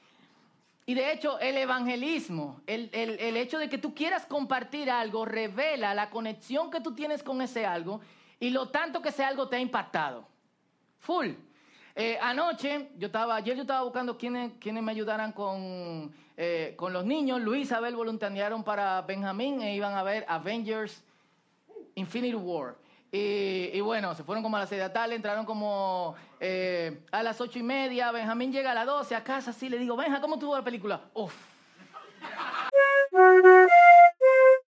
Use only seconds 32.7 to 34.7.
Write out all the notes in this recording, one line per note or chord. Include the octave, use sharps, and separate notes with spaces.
C#5
F#4
F#4
F5
C5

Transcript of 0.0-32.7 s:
Y de hecho, el evangelismo, el, el, hecho de que tú quieras compartir algo, revela la conexión que tú tienes con ese algo y lo tanto que ese algo te ha impactado. Full. Eh, anoche, yo estaba, ayer yo estaba buscando quienes, quienes me ayudaran con, eh, con los niños. Luis y Isabel voluntariaron para Benjamín e iban a ver Avengers Infinity War. Y, bueno, se fueron como a las seis de la tarde, entraron como eh, a las ocho y media. Benjamín llega a las doce a casa, así le digo, Benja, ¿cómo tuvo la película? Uf.